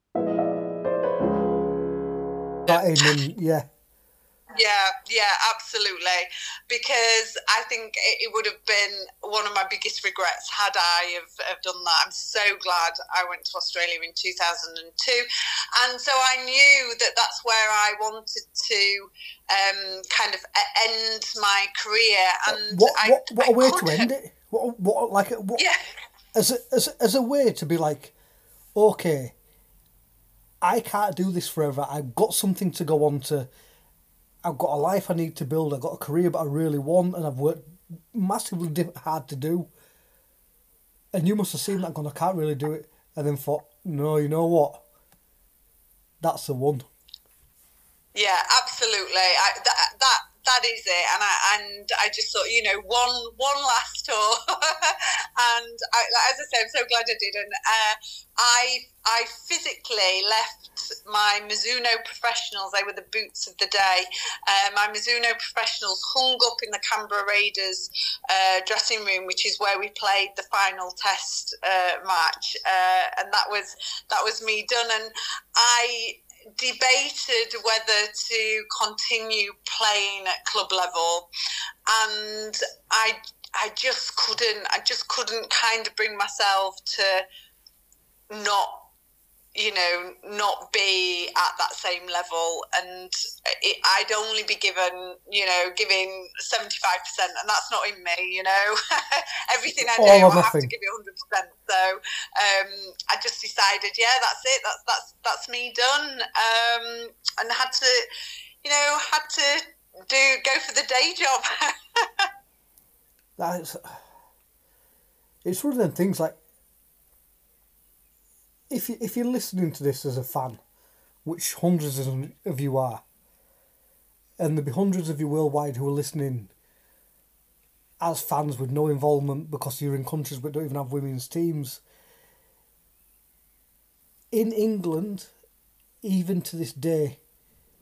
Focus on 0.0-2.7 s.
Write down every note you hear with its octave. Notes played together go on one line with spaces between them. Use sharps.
A#2 F3 G#3 B3 E4 E5
D#5
D5 E5
C5 D5
B4 C#5
C#2 C#3 F3 G#3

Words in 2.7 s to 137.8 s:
that in, and yeah, Yeah, yeah, absolutely. Because I think it, would have been one of my biggest regrets had I have, have done that. I'm so glad I went to Australia in 2002. And so I knew that that's where I wanted to um, kind of end my career. And what I, what what a I way to end it? What what like what Yeah. As a, as as a way to be like, okay, I can't do this forever. I've got something to go on to. I've got a life I need to build. I've got a career that I really want, and I've worked massively hard to do. And you must have seen that going, I can't really do it, and then thought, no, you know what? That's the one. Yeah, absolutely. I, that that that is it, and I and I just thought, you know, one one last tour, and I, as I say, I'm so glad I did. And uh, I I physically left my Mizuno professionals. They were the boots of the day. Uh, my Mizuno professionals hung up in the Canberra Raiders uh, dressing room, which is where we played the final test uh, match, uh, and that was that was me done. And I debated whether to continue playing at club level. And I I just couldn't I just couldn't kind of bring myself to not you know not be at that same level. And it, I'd only be given you know giving 75% and that's not in me you know? Everything I do I have to give it 100% so um, I just decided yeah that's it that's that's that's me done. Um, and had to you know had to do go for the day job. That's it's one of them things like if you if you're listening to this as a fan, which hundreds of you are, and there'll be hundreds of you worldwide who are listening as fans with no involvement because you're in countries that don't even have women's teams. In England, even to this day,